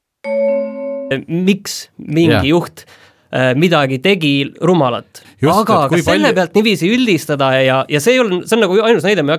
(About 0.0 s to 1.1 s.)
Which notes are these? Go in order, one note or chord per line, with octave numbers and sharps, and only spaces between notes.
A3 C#5
C4